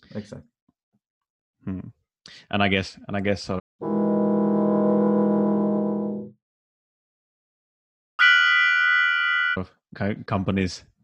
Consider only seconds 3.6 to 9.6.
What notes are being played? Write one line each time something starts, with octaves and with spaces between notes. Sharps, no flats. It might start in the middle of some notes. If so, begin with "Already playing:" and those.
G2 B2 D#3 E3 G#3
D#6 F6 F#6 B6 D7 F#7